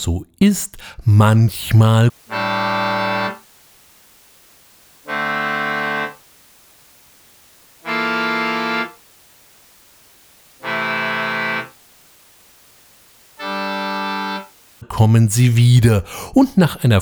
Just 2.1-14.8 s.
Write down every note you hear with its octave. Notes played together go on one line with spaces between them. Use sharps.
A2 G3 D4 A4
D3 A3 C4
E3 A#3 F4 A4
C3 E3 A3 E4
G3 D4 A4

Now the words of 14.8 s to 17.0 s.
kommen sie wieder und nach einer